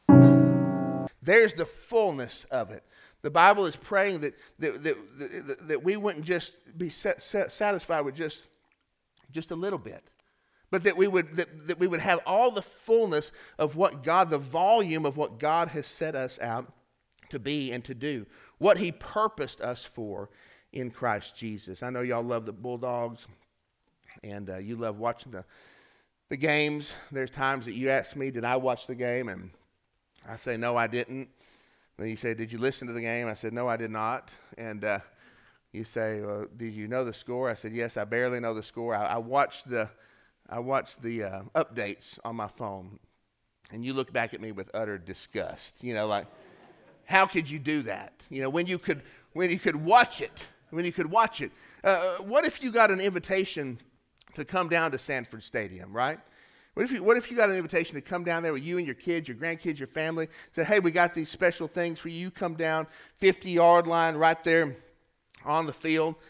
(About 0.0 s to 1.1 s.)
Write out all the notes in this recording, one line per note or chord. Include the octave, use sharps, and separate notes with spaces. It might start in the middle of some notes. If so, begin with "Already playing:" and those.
C3 D#3 F#3 C#4